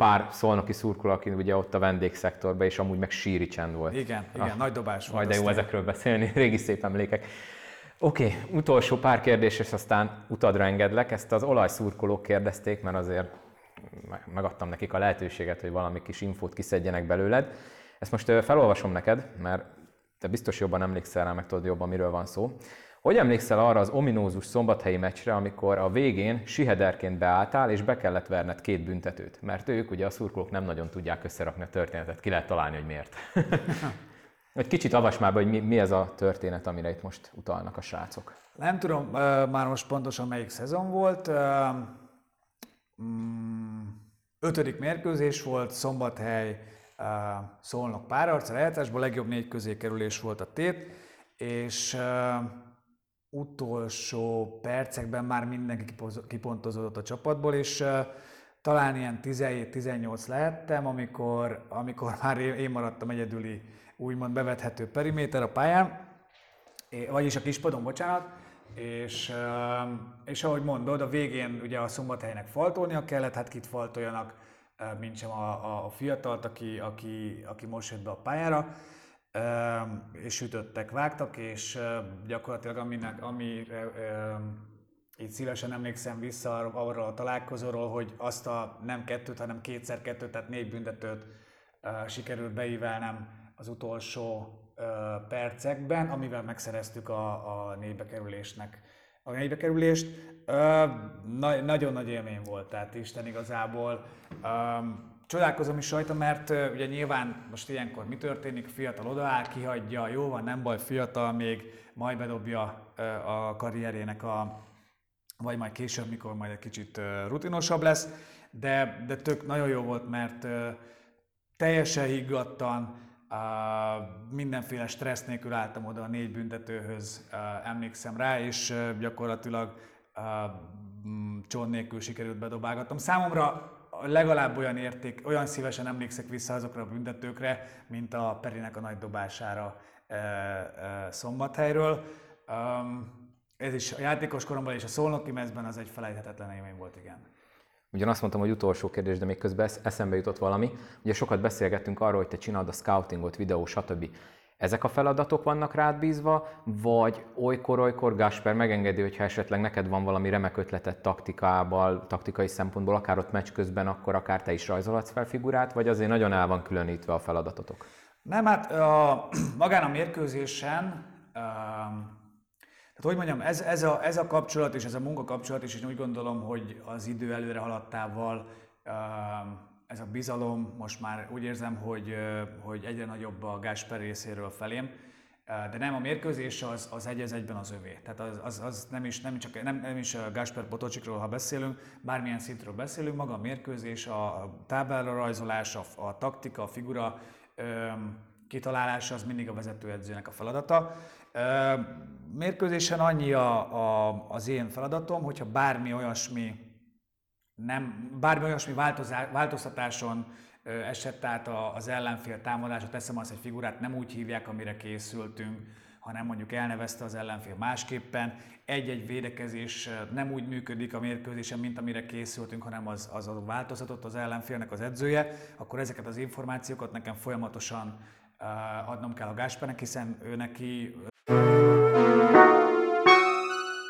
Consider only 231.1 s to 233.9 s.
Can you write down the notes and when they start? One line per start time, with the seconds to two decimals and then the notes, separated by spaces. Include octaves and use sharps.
231.28 B2 D3 A4
231.93 A#3 B3 F4
232.34 D#4 F4 F#4
233.06 F#4 C#6 D#6 E6
233.49 F#6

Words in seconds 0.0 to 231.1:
pár szolnoki szurkoló, aki ugye ott a vendégszektorban, és amúgy meg síri csend volt. Igen, igen, ah, nagy dobás volt. Majd de jó ezekről beszélni, régi szép emlékek. Oké, okay, utolsó pár kérdés, és aztán utadra engedlek. Ezt az olajszurkolók kérdezték, mert azért megadtam nekik a lehetőséget, hogy valami kis infót kiszedjenek belőled. Ezt most felolvasom neked, mert te biztos jobban emlékszel rá, meg tudod jobban, miről van szó. Hogy emlékszel arra az ominózus szombathelyi meccsre, amikor a végén sihederként beálltál, és be kellett verned két büntetőt? Mert ők, ugye a szurkolók nem nagyon tudják összerakni a történetet, ki lehet találni, hogy miért. Egy kicsit avas már be, hogy mi, mi ez a történet, amire itt most utalnak a srácok. Nem tudom már most pontosan melyik szezon volt. Mm, ötödik mérkőzés volt, Szombathely, Szolnok párharc, a legjobb négy közé kerülés volt a tét, és utolsó percekben már mindenki kipontozódott a csapatból, és talán ilyen 17-18 lehettem, amikor, amikor már én maradtam egyedüli úgymond bevethető periméter a pályán, vagyis a kispadon, bocsánat, és, és ahogy mondod, a végén ugye a szombathelynek faltolnia kellett, hát kit faltoljanak, mint sem a, a fiatalt, aki, aki, aki most jött be a pályára, és ütöttek, vágtak, és gyakorlatilag aminek, amire így szívesen emlékszem vissza arra a találkozóról, hogy azt a nem kettőt, hanem kétszer kettőt, tehát négy büntetőt sikerült beívelnem az utolsó percekben, amivel megszereztük a, a négybekerülésnek a négybekerülést. Na, nagyon nagy élmény volt, tehát Isten igazából. Um, csodálkozom is rajta, mert ugye nyilván most ilyenkor mi történik, fiatal odaáll, kihagyja, jó van, nem baj, fiatal még, majd bedobja a karrierjének a, vagy majd később, mikor majd egy kicsit rutinosabb lesz, de, de tök nagyon jó volt, mert teljesen higgadtan, mindenféle stressz nélkül álltam oda a négy büntetőhöz, emlékszem rá, és gyakorlatilag csont nélkül sikerült bedobálgatnom. Számomra legalább olyan érték, olyan szívesen emlékszek vissza azokra a büntetőkre, mint a Perinek a nagy dobására Szombathelyről. Um, ez is a játékos koromban és a szolnoki mezben az egy felejthetetlen élmény volt, igen. Ugyan azt mondtam, hogy utolsó kérdés, de még közben eszembe jutott valami. Ugye sokat beszélgettünk arról, hogy te csinálod a scoutingot, videó, stb. Ezek a feladatok vannak rád bízva, vagy olykor-olykor Gasper megengedi, hogyha esetleg neked van valami remek ötletet taktikával, taktikai szempontból, akár ott meccs közben, akkor akár te is rajzolhatsz fel figurát, vagy azért nagyon el van különítve a feladatotok? Nem, hát a, magán a mérkőzésen um, tehát hogy mondjam, ez, ez, a, ez a kapcsolat és ez a munkakapcsolat is, én úgy gondolom, hogy az idő előre haladtával ez a bizalom most már úgy érzem, hogy, hogy egyre nagyobb a Gásper részéről felém. De nem, a mérkőzés az, az egy az egyben az övé. Tehát az, az, az nem, is, nem, csak, nem, nem is Gásper Potocsikról, ha beszélünk, bármilyen szintről beszélünk, maga a mérkőzés, a táblára rajzolás, a, a taktika, a figura, kitalálása az mindig a vezetőedzőnek a feladata. Mérkőzésen annyi a, a, az én feladatom, hogyha bármi olyasmi nem, bármi olyasmi változá, változtatáson esett át az ellenfél támadása, teszem azt, egy figurát nem úgy hívják, amire készültünk, hanem mondjuk elnevezte az ellenfél másképpen. Egy-egy védekezés nem úgy működik a mérkőzésen, mint amire készültünk, hanem az, az a változatot az ellenfélnek az edzője, akkor ezeket az információkat nekem folyamatosan adnom kell a Gáspernek, hiszen ő neki